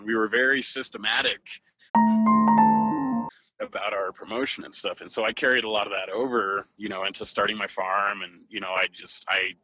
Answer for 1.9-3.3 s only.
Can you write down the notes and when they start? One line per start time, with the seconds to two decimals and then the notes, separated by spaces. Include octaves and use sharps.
1.95 A3 A#5
2.26 C6
2.48 A#5
2.58 A5
2.91 D#4
2.98 C#4
3.05 C4
3.12 A#3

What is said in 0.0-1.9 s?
we were very systematic